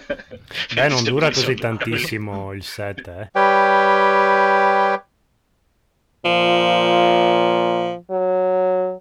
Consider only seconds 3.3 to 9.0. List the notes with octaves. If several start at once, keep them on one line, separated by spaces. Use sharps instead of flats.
G3 G4 B4 C#5 G5
A#2 F3
F#3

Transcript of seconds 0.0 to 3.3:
Beh, non dura così tantissimo il set, eh.